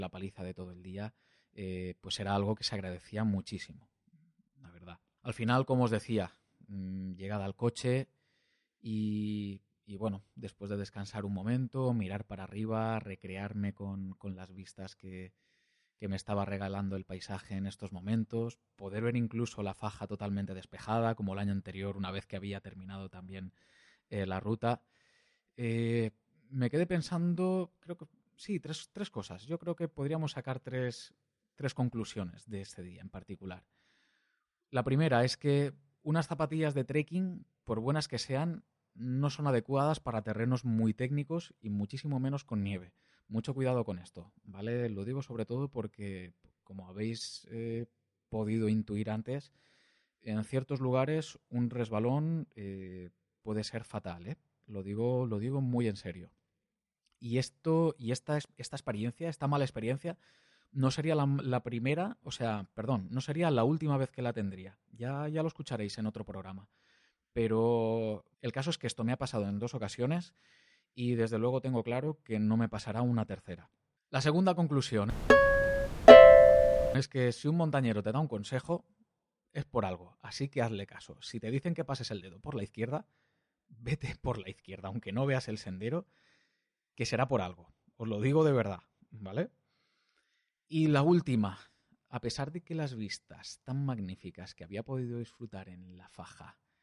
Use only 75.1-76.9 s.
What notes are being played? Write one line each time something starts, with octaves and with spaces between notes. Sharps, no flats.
C#5
C5 D5 E5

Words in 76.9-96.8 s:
es que si un montañero te da un consejo, es por algo, así que hazle caso. Si te dicen que pases el dedo por la izquierda, vete por la izquierda, aunque no veas el sendero, que será por algo. Os lo digo de verdad, ¿vale? Y la última, a pesar de que las vistas tan magníficas que había podido disfrutar en la faja